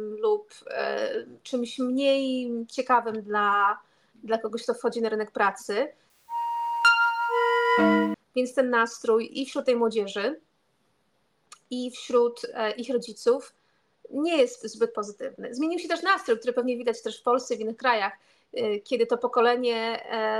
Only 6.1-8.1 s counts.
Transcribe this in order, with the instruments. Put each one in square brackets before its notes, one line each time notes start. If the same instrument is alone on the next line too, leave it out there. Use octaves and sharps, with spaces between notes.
[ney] A#5
[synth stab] F6
[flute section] A#4 B5
[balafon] G#3 D#4 E5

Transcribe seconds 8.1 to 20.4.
Więc ten nastrój i wśród tej młodzieży, i wśród e, ich rodziców nie jest zbyt pozytywny. Zmienił się też nastrój, który pewnie widać też w Polsce i w innych krajach, e, kiedy to pokolenie